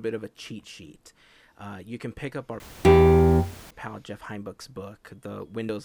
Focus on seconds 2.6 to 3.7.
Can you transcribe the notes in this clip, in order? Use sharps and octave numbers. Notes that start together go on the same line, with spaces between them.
E2 G4